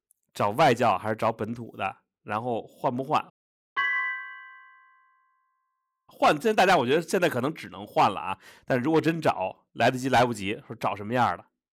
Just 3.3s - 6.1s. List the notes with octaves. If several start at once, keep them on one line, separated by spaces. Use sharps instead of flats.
C6 C#6 G6 G#6 B6 F#7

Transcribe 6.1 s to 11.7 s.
换现在大家我觉得现在可能只能换了啊。但如果真找来得及来不及，说找什么样的？